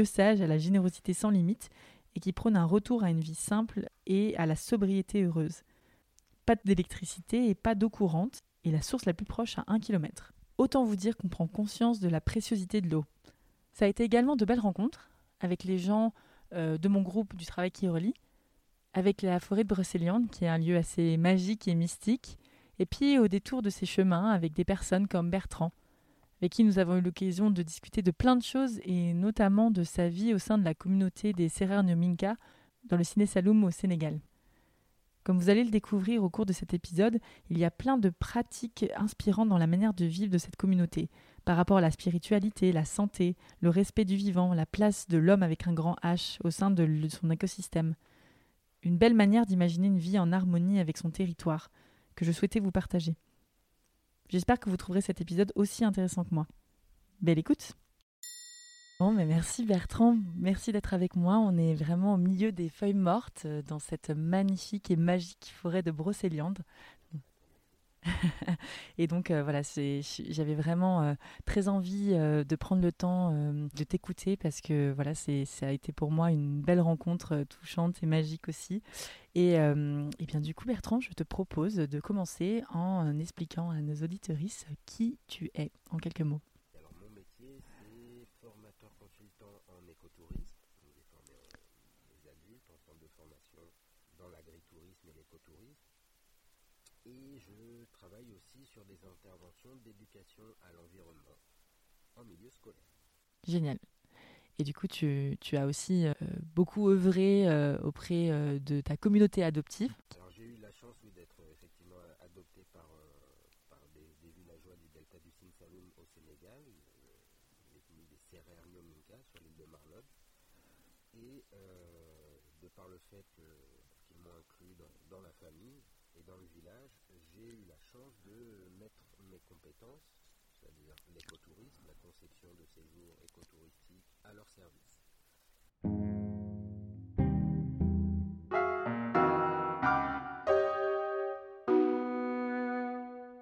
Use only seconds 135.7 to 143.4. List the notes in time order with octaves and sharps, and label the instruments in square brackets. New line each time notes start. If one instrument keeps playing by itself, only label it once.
[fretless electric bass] F2 G#2
D#2 C3 G3 C4
E2 G3
[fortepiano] F#4 G#4 E5 F5
A#2
F2 D#3 E3 F#4 F5 E6
C#2 F#5 G5 B5 D6 F6
[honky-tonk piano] G4 C#5 D#5
[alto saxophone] B3 [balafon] D#4 F#4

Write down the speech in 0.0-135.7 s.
sage à la générosité sans limite et qui prône un retour à une vie simple et à la sobriété heureuse. Pas d'électricité et pas d'eau courante, et la source la plus proche à 1 km. Autant vous dire qu'on prend conscience de la préciosité de l'eau. Ça a été également de belles rencontres avec les gens euh, de mon groupe du travail qui relie, avec la forêt de Brocéliande, qui est un lieu assez magique et mystique, et puis au détour de ces chemins avec des personnes comme Bertrand, avec qui nous avons eu l'occasion de discuter de plein de choses, et notamment de sa vie au sein de la communauté des Minka dans le Ciné Saloum au Sénégal. Comme vous allez le découvrir au cours de cet épisode, il y a plein de pratiques inspirantes dans la manière de vivre de cette communauté, par rapport à la spiritualité, la santé, le respect du vivant, la place de l'homme avec un grand H au sein de son écosystème. Une belle manière d'imaginer une vie en harmonie avec son territoire, que je souhaitais vous partager. J'espère que vous trouverez cet épisode aussi intéressant que moi. Belle écoute Bon, mais merci Bertrand, merci d'être avec moi. On est vraiment au milieu des feuilles mortes euh, dans cette magnifique et magique forêt de Brocéliande. et donc euh, voilà, j'avais vraiment euh, très envie de prendre le temps de t'écouter parce que voilà, ça a été pour moi une belle rencontre touchante et magique aussi. Et, et, bien du coup, Bertrand, je te propose de commencer en expliquant à nos auditorices qui tu es en quelques mots. et je travaille aussi sur des interventions d'éducation à l'environnement en milieu scolaire. Génial. Et du coup, tu, tu as aussi euh, beaucoup œuvré euh, auprès euh, de ta communauté adoptive. Alors, j'ai eu la chance d'être effectivement adopté par, par des, des, villageois du delta du Sine Saloum au Sénégal, l'ethnie des Serrer Minka sur l'île de Marlotte. Et de par le fait qu'ils m'ont inclus dans, dans la famille, et dans le village, j'ai eu la chance de mettre mes compétences, c'est-à-dire l'écotourisme, la conception de séjours écotouristiques, à leur service.